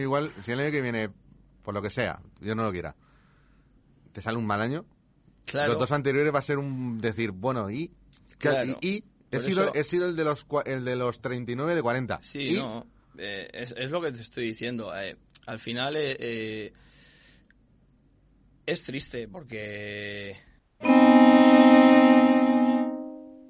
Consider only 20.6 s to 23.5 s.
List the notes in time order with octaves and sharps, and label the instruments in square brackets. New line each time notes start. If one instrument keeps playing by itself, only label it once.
[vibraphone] B3 G#5 [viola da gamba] C4 D#4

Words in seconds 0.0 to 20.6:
igual, si el año que viene, por lo que sea, yo no lo quiera, te sale un mal año, claro, los dos anteriores va a ser un decir, bueno, y, Claro. y, y he, sido, eso- he sido el de los el de los 39 de 40. Sí, Y- no. eh, es, es lo que te estoy diciendo. eh, al final eh, eh, es triste porque